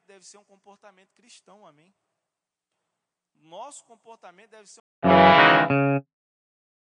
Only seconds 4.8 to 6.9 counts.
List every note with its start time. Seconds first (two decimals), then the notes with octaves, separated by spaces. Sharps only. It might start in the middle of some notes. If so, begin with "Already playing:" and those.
5.04 F#2 C#3 E3
5.37 D#3 G#3 D#4 F#4
5.70 C#3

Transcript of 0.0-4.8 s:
deve ser um comportamento cristão, amém? Nosso comportamento deve ser